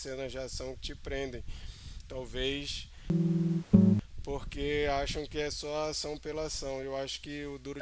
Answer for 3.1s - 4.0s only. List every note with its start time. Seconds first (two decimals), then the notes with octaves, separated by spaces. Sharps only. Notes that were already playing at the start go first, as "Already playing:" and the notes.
Already playing: E3 F#3
3.73 G#2 F#3 G#3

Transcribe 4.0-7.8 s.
porque acham que é só ação pela ação. Eu acho que o Duro